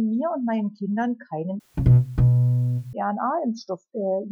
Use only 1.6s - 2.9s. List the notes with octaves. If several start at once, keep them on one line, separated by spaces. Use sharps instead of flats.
C#3
B2
B2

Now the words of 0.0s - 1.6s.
mir und meinen Kindern keinen